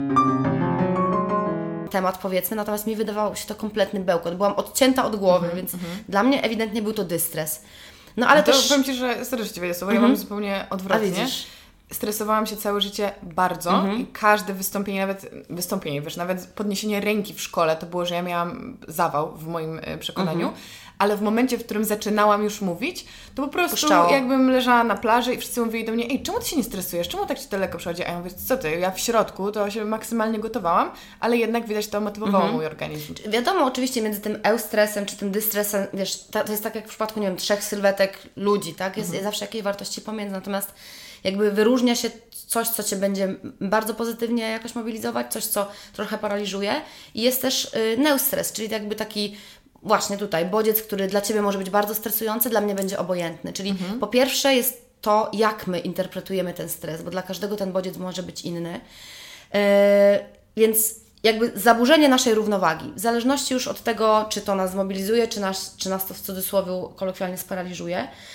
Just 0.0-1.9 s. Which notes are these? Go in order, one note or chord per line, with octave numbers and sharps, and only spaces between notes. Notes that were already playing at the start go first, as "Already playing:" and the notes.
Already playing: C#3
C3
D6
C3
A1
F3
F#3
F#3 C#6
G#3 C6
G#3 C6
E3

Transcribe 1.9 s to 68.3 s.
temat, powiedzmy, natomiast mi wydawało się to kompletny bełkot. Byłam odcięta od głowy, mm -hmm, więc mm -hmm. dla mnie ewidentnie był to dystres. No ale to też... powiem Ci, że serdecznie Ciebie słowo, ja mam mhm. zupełnie odwrotnie. A widzisz? Stresowałam się całe życie bardzo Mhm. i każde wystąpienie, nawet wystąpienie, wiesz, nawet podniesienie ręki w szkole, to było, że ja miałam zawał w moim e, przekonaniu, Mhm. ale w momencie, w którym zaczynałam już mówić, to po prostu Puszczało. jakbym leżała na plaży i wszyscy mówili do mnie, ej, czemu ty się nie stresujesz, czemu tak ci to lekko przychodzi? A ja mówię, co ty, ja w środku to się maksymalnie gotowałam, ale jednak widać to motywowało Mhm. mój organizm. Wiadomo, oczywiście między tym eustresem czy tym dystresem, wiesz, to jest tak jak w przypadku, nie wiem, trzech sylwetek ludzi, tak? Jest, jest zawsze jakieś wartości pomiędzy, natomiast jakby wyróżnia się coś, co Cię będzie bardzo pozytywnie jakoś mobilizować, coś, co trochę paraliżuje. I jest też y, neustres, czyli jakby taki właśnie tutaj bodziec, który dla Ciebie może być bardzo stresujący, dla mnie będzie obojętny, czyli po pierwsze jest to, jak my interpretujemy ten stres, bo dla każdego ten bodziec może być inny. E, więc jakby zaburzenie naszej równowagi, w zależności już od tego, czy to nas zmobilizuje, czy nas, czy nas to w cudzysłowie kolokwialnie sparaliżuje.